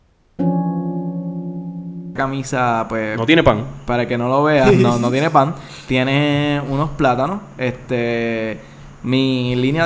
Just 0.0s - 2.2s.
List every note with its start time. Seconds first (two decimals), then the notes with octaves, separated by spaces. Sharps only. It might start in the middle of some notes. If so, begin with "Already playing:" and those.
0.39 E3 F3 C#4 D4